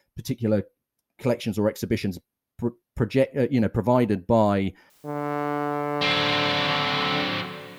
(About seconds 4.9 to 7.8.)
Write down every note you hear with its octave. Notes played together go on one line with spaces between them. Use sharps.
D3
F#3 C4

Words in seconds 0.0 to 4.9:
particular collections or exhibitions pro- project uh, you know provided by